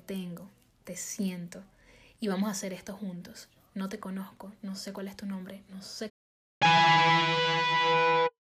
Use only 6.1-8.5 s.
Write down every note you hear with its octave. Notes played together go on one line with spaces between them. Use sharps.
B4 G#5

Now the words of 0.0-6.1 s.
tengo, te siento y vamos a hacer esto juntos. No te conozco, no sé cuál es tu nombre, no sé